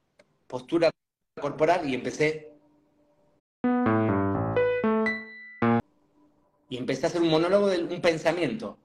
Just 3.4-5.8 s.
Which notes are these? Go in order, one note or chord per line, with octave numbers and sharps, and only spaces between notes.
B3
A2
G2
A1
B4
A3
B6
A#2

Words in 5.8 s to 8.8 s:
y empecé a hacer un monólogo de un pensamiento